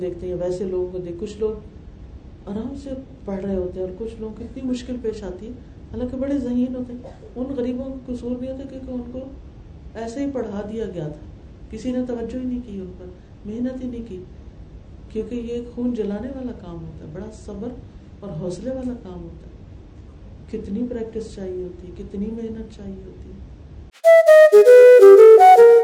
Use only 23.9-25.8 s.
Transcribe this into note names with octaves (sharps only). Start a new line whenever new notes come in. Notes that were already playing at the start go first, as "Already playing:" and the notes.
E5
D#5
G#4
B4
G4
A4
F#5
A#4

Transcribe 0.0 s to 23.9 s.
دیکھتے ہیں ویسے لوگوں کو دیکھ، کچھ لوگ آرام سے پڑھ رہے ہوتے ہیں اور کچھ لوگ اتنی مشکل پیش آتی ہے حالانکہ بڑے ذہین ہوتے ہیں۔ ان غریبوں کا قصور نہیں ہوتا کیونکہ ان کو ایسے ہی پڑھا دیا گیا تھا۔ کسی نے توجہ ہی نہیں کی ان پر، محنت ہی نہیں کی۔ کیونکہ یہ خون جلانے والا کام ہوتا ہے، بڑا صبر اور حوصلے والا کام ہوتا ہے۔ کتنی پریکٹس چاہیے ہوتی ہے، کتنی محنت چاہیے ہوتی ہے۔